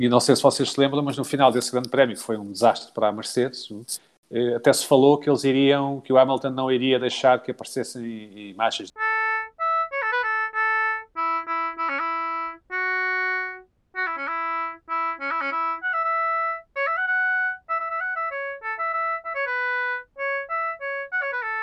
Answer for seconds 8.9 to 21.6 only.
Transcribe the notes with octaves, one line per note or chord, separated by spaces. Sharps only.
A4
E5
C#5
A4
B4
A4
A4
E4
E4
E4
C#4
E4
F#4
F#4
E4
C#4
E4
E4
C#4
E4
C#4
E4
F#5
E5
E5
C#5
E5
F#5
F#5
E5
E5
E5
F#5
E5
C#5
A4
E5
E5
E5
C#5
B4
C#5
E5
C#5
F#5
C#5
B4
A4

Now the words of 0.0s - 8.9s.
E não sei se vocês se lembram, mas no final desse Grande Prémio, foi um desastre para a Mercedes, eh, até se falou que eles iriam, que o Hamilton não iria deixar que aparecessem imagens